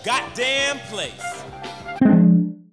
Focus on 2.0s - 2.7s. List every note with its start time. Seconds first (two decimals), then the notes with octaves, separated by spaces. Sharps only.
2.01 C4
2.05 G#3
2.09 D4
2.13 F3